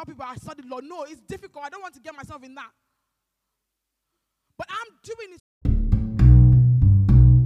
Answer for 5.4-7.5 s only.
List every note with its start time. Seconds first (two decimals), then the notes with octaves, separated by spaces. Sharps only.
5.65 D1
5.92 A2
6.19 B1
6.52 B2
6.82 G2
7.09 B1